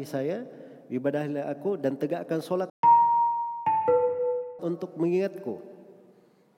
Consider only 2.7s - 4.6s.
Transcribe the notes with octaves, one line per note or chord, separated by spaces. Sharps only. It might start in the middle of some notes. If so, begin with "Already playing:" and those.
A#5
A5
B4